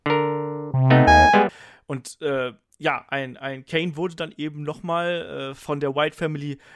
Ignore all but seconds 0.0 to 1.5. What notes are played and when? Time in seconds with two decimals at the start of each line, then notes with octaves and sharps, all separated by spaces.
0.06 D3 A#4
0.74 C3
0.90 A3 B3 C4 D#4
1.07 D#2 G#5
1.34 G3 G#3 B3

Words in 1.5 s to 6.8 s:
Und äh, ja, ein, ein Kane wurde dann eben nochmal äh, von der White Family